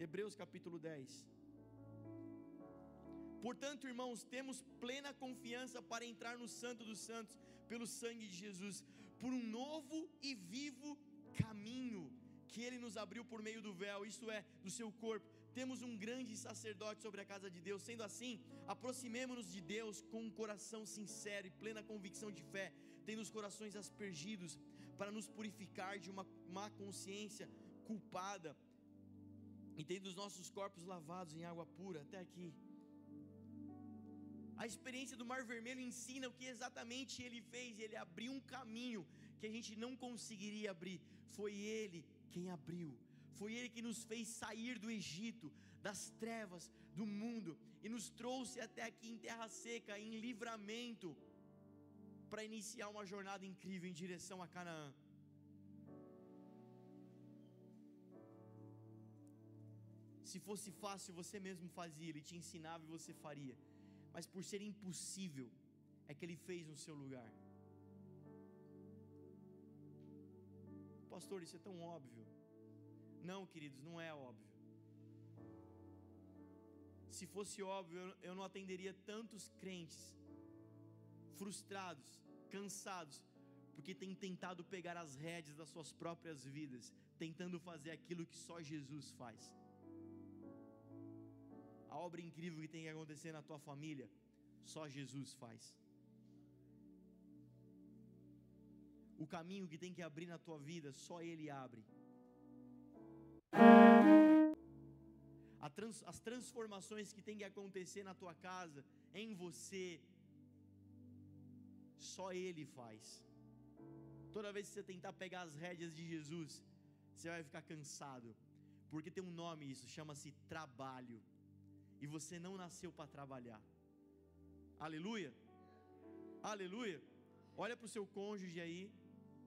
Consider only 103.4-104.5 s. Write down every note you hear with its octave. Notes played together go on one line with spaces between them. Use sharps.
G#3 A#3
D#4